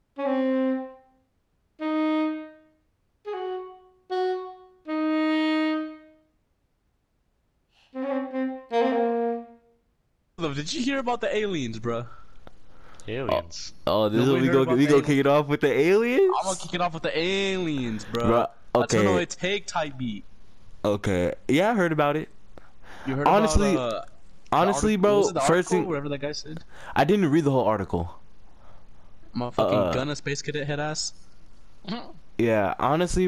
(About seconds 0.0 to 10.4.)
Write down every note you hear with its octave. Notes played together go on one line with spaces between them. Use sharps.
C#4
C4
D#4
G#4
F#4
F#4
D#4
C4
C#4
C4
C4
A#3
C4
A#3